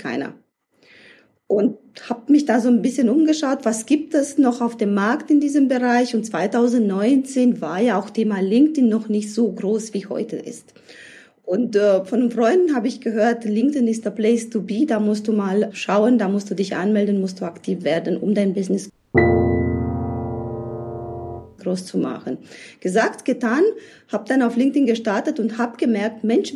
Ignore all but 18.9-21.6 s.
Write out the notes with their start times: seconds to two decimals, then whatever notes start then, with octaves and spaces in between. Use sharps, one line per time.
19.15 F1 F2 A#2 F4 B6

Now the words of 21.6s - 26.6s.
groß zu machen. Gesagt, getan, habe dann auf LinkedIn gestartet und habe gemerkt, Mensch,